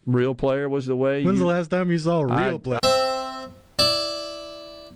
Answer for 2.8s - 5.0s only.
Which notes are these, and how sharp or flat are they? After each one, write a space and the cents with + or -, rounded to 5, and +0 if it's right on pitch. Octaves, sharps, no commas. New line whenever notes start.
C4 +0 E5 +0
E4 +0 D5 +0